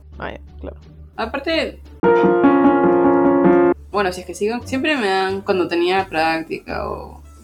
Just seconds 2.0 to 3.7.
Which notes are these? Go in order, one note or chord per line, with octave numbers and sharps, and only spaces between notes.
F3 A#4
F3
C#4
C#4
F3
C#4
C#4
F3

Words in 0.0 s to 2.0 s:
Ah, ya, claro. Aparte,